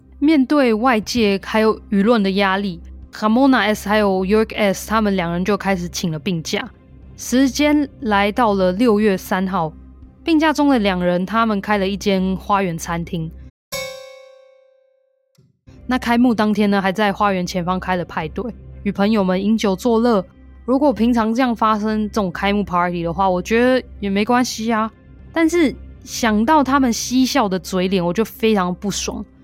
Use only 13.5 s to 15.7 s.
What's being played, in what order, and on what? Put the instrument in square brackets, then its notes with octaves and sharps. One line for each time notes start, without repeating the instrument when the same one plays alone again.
[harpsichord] C5 C#5 G5 C#6